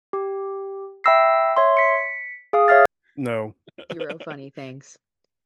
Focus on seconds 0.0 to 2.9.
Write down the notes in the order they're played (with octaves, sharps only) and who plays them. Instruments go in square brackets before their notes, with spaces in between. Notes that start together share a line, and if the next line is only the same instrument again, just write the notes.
[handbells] G4
E5 G5 B5 E6 A#6 C7
C#5 E5 C6
B6 C#7
G#4 F5 D#6
C#5 E5 F5 F6 A6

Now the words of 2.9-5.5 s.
No. zero funny things.